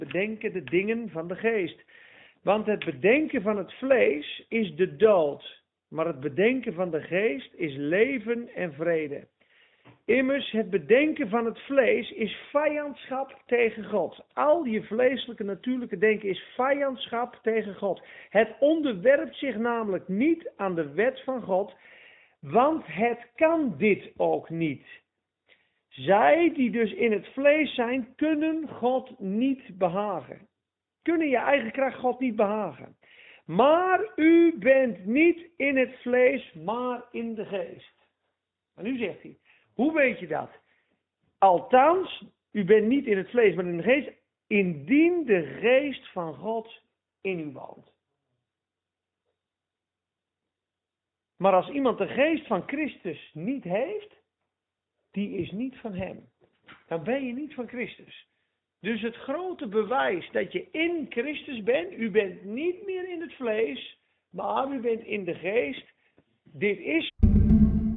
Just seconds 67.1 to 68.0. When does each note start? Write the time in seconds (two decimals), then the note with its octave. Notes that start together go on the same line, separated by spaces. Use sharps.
67.23 G3
67.36 G3
67.49 A3
67.62 A3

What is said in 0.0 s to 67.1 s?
bedenken de dingen van de geest. Want het bedenken van het vlees is de dood, maar het bedenken van de geest is leven en vrede. Immers, het bedenken van het vlees is vijandschap tegen God. Al je vleeselijke natuurlijke denken is vijandschap tegen God. Het onderwerpt zich namelijk niet aan de wet van God, want het kan dit ook niet. Zij die dus in het vlees zijn, kunnen God niet behagen. Kunnen je eigen kracht God niet behagen. Maar u bent niet in het vlees, maar in de geest. En nu zegt hij, hoe weet je dat? Althans, u bent niet in het vlees, maar in de geest, indien de geest van God in u woont. Maar als iemand de geest van Christus niet heeft, die is niet van hem. Dan ben je niet van Christus. Dus het grote bewijs dat je in Christus bent, u bent niet meer in het vlees, maar u bent in de geest. Dit is